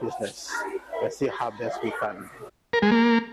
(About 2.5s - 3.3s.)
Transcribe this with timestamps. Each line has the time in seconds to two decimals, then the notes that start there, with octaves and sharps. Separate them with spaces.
2.73 A#4
2.82 G#3
2.91 A#3